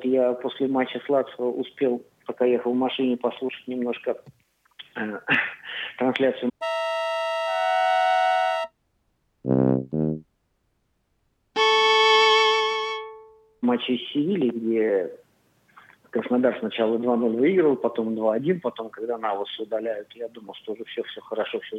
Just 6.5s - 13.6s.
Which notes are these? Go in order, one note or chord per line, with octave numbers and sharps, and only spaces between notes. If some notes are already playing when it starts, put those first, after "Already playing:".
E5 A#5
F#5
C2
D#2
A4 C#6